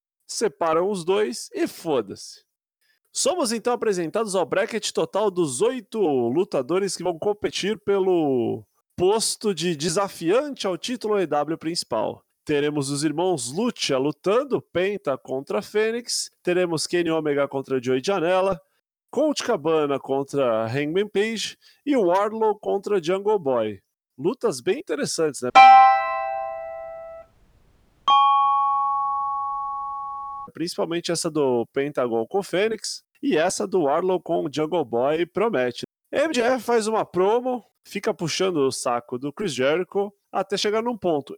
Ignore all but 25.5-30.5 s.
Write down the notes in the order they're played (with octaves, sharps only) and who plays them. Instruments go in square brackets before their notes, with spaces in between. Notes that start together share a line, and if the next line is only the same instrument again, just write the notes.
[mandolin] E5 G5 C6
[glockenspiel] G#5 C#6